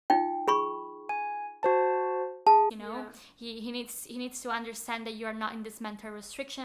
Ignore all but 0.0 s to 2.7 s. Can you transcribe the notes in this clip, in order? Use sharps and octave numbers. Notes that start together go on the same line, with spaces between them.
D#4 F4 G5
G#4 B5 C#6
G#5
F#4 C5 A5
G#4 A5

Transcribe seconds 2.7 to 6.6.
You know, Yeah. he, he needs he needs to understand that you are not in this mental restriction